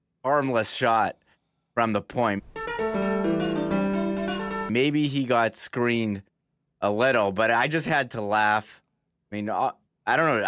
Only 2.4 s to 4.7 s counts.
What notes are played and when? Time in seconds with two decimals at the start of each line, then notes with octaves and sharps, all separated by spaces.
2.56 A4
2.67 A#4
2.79 A3 A4
2.94 G3
3.02 A4
3.24 E3 G4
3.40 F4
3.55 D4
3.70 G3 C4
3.93 E4
4.17 E4
4.28 F4
4.39 A4
4.50 A4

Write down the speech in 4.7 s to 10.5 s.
Maybe he got screened a little, but I just had to laugh. I mean, uh, I don't know.